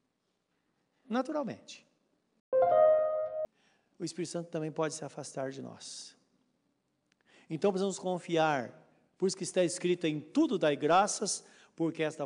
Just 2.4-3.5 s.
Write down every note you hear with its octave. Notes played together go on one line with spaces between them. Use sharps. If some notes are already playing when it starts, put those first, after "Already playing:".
C5
F5
D#5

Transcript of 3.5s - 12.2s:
O Espírito Santo também pode se afastar de nós. Então precisamos confiar, por isso que está escrito em tudo dai graças, porque esta é